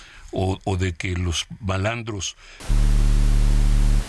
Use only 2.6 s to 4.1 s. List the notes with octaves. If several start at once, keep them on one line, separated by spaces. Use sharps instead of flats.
D1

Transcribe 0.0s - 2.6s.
o, o de que los malandros